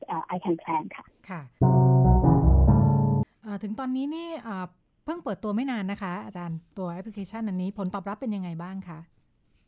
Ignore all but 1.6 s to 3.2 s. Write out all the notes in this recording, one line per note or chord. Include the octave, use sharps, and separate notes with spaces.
C3 F#3
B1 F#3
D#1 D#2 C#3 E3
C2 F#2
G#2 C#3 G3 A3